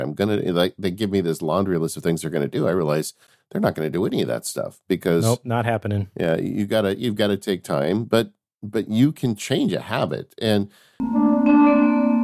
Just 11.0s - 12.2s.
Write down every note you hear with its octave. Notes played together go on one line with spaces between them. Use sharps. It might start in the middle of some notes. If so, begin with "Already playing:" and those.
Already playing: A3 A#3 C4
D4
C4 D4
A#3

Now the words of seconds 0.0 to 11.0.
I'm going to like they give me this laundry list of things they're going to do." I realize they're not going to do any of that stuff because Nope, not happening. Yeah, you got to you've got to take time, but but you can change a habit and